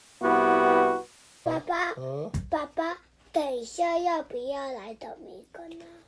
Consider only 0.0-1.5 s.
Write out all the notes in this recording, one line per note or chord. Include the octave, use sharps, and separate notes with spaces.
C2 B3 E4 F#4 G4 B4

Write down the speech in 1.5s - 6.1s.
爸爸，嗯，爸爸，等一下要不要来找一个呢？